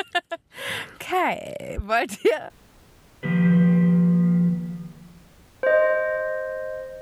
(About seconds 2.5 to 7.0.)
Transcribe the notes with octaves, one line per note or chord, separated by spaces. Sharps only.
D#3 F3 A#3 G4 B4
C5 D#5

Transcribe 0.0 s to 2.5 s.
Kai, wollt ihr